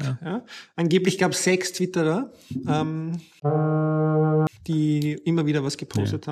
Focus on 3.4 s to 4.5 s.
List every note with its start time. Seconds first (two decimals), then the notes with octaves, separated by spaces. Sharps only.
3.44 D3
3.51 D#3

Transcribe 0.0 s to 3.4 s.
Ja. Ja. Angeblich gab es sechs Twitterer, ähm,